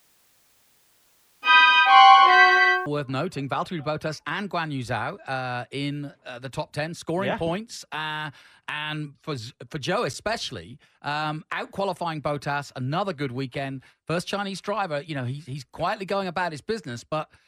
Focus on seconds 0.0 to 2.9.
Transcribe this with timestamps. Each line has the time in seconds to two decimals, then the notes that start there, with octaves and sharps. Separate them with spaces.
1.45 B5 D#6 G6
1.88 G5 C6 C#6 F#6
2.28 F#4 G6 B6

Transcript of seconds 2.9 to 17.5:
worth noting. Valtteri Bottas and Guan Yu Zhou uh, in uh, the top 10, scoring Yeah. points. Uh, and for for Zhou especially, um, out qualifying Bottas, another good weekend. First Chinese driver, you know, he's, he's quietly going about his business, but